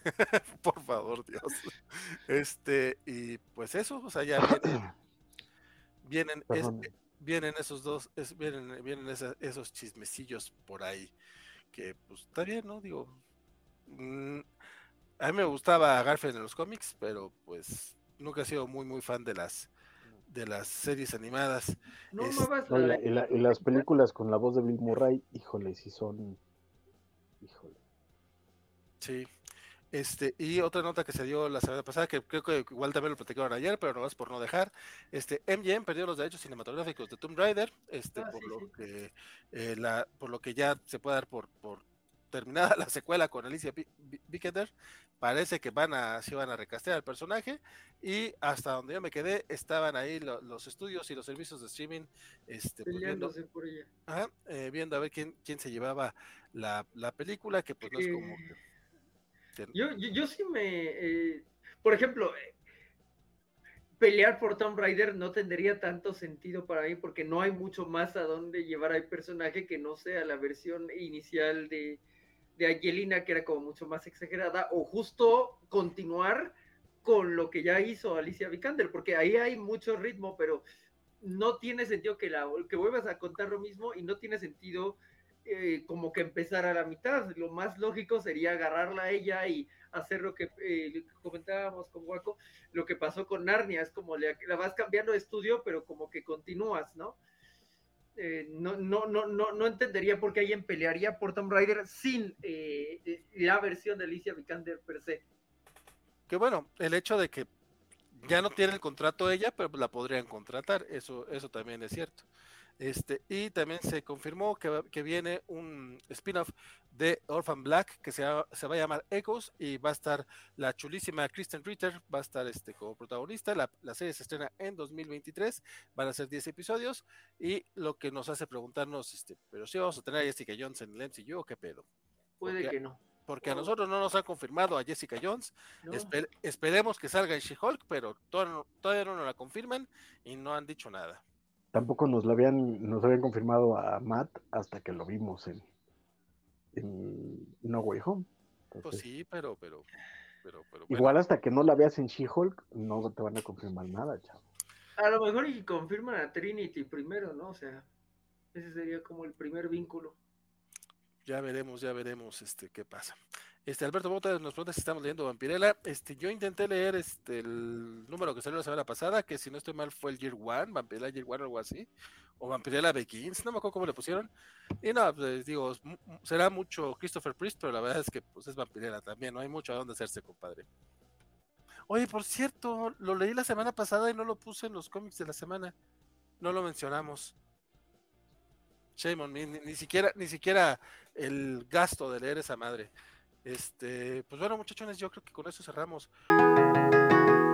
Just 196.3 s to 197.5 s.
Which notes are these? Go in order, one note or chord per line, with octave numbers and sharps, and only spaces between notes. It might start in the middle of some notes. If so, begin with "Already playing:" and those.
Already playing: E3 G#4
B3
C#3
C#3
C#3 G#4
E3 F#4
B3 G#4